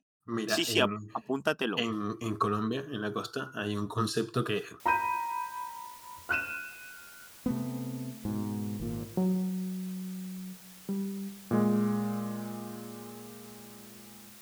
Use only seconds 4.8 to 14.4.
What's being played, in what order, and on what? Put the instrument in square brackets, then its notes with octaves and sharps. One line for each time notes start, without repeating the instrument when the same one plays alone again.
[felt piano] A#5 B5 G6 D#7
F6 F#6 D#7 E7
[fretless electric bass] C3 A3 B3
G#2 B2
G#1 A#2
[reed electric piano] F#3
G3
[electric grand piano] A#2 G#3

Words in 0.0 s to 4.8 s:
Mira, Sí, sí, en, apúntatelo. en- en Colombia, en la costa, hay un concepto que,